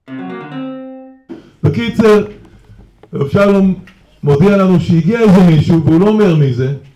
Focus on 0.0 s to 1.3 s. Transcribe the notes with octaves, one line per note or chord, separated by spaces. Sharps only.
C3
F#3
A#3
D3
C4